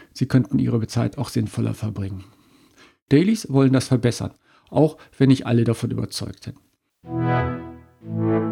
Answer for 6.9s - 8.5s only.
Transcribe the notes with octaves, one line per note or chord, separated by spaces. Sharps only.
E2 B2 B3 E4
A2 E3 A3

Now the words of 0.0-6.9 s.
sie könnten ihre Zeit auch sinnvoller verbringen. Dailies wollen das verbessern, auch wenn nicht alle davon überzeugt sind.